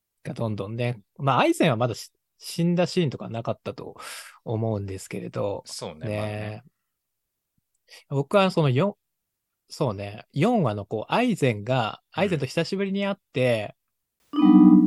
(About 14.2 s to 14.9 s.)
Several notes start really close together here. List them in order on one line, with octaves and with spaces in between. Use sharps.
D4 D#4 B3 G3 F#3